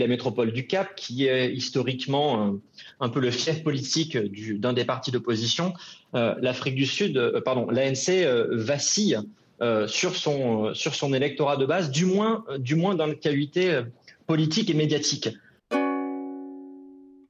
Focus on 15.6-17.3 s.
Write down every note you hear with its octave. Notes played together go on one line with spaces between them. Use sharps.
C#4 F#4 B4 D5